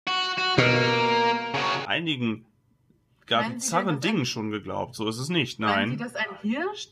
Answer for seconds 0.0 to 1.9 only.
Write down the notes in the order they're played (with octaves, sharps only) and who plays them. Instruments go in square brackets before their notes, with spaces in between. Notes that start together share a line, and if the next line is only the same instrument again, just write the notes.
[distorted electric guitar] F#4
F#4
[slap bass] B2 [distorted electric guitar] A#3
[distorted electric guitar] C#3 F#4